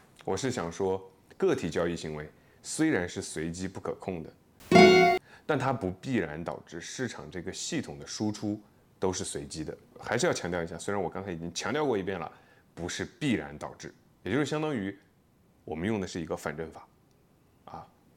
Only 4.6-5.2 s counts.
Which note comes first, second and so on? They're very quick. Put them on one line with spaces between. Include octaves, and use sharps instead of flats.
F#4 F5 F#5